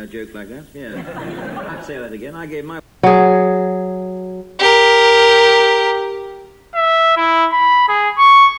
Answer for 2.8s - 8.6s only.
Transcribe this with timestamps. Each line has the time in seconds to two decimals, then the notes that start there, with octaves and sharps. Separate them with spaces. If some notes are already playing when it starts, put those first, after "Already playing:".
3.03 F#3 G#4
4.59 G4 A#4
6.75 E5
7.17 E4
7.52 B5
7.88 G#4
8.18 C#6